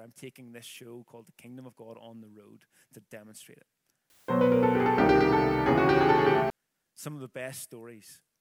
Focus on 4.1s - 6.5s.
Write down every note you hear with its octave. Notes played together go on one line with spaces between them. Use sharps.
B2 F#3 B3 C5
B4
A#4
A4
G4 G#4
A4
C2 C3 D#3 G3 A#3 G4
G4
G4
A4
D#2 C#3 E3 G#4
F#4
G4
G#4
A4
G#4
G4
A3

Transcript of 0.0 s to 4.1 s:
I'm taking this show called The Kingdom of God on the road to demonstrate it.